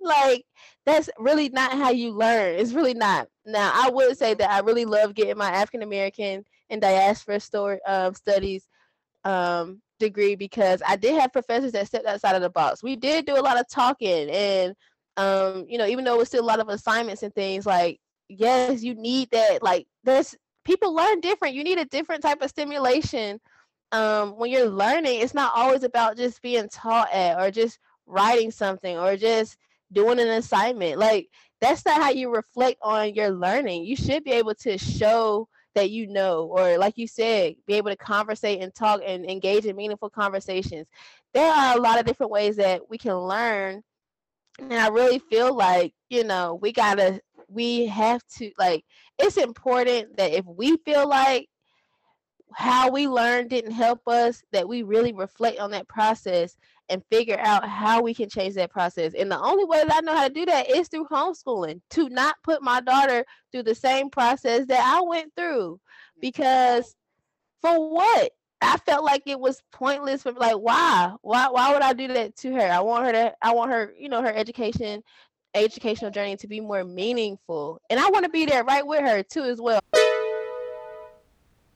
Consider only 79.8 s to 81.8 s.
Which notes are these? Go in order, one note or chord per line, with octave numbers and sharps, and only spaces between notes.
A4 B4 D#5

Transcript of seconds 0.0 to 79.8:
Like that's really not how you learn. It's really not. Now I would say that I really love getting my African American and diaspora story um, studies um degree because I did have professors that stepped outside of the box. We did do a lot of talking and um, you know, even though it's still a lot of assignments and things like yes, you need that like there's people learn different. You need a different type of stimulation um when you're learning. It's not always about just being taught at or just writing something or just doing an assignment. Like that's not how you reflect on your learning. You should be able to show that you know, or like you said, be able to conversate and talk and engage in meaningful conversations. There are a lot of different ways that we can learn. And I really feel like, you know, we gotta, we have to, like, it's important that if we feel like how we learned didn't help us, that we really reflect on that process and figure out how we can change that process. And the only way that I know how to do that is through homeschooling, to not put my daughter through the same process that I went through. Mm-hmm. Because for what? I felt like it was pointless for like why? Why why would I do that to her? I want her to I want her, you know, her education educational journey to be more meaningful. And I want to be there right with her too as well.